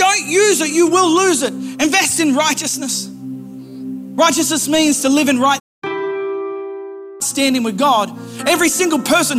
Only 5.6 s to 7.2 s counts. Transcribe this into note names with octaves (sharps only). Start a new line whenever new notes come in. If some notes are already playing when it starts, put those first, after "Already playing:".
E4 G4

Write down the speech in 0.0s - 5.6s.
don't use it, you will lose it. Invest in righteousness. Righteousness means to live in right